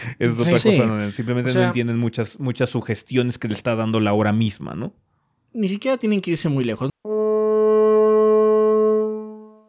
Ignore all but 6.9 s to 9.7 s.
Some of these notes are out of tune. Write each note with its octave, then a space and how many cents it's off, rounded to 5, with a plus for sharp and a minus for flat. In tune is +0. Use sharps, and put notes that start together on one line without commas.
A3 -35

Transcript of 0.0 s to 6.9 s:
es otra cosa. simplemente no entienden muchas, muchas sugestiones que le está dando la hora misma, ¿no? Ni siquiera tienen que irse muy lejos.